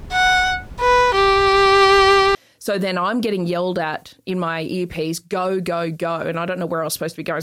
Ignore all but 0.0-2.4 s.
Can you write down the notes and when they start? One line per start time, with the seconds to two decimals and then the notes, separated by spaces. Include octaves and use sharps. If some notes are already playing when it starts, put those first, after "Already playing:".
0.12 F#5
0.80 B4
1.15 G4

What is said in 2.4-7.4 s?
So then I'm getting yelled at in my earpiece, go, go, go. And I don't know where I was supposed to be going.